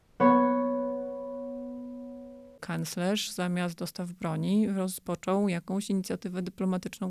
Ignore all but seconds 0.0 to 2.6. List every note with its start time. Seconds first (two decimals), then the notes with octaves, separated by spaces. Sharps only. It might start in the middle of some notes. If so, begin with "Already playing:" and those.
0.20 B3 C#5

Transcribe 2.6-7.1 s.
kanclerz zamiast dostaw broni rozpoczął jakąś inicjatywę dyplomatyczną,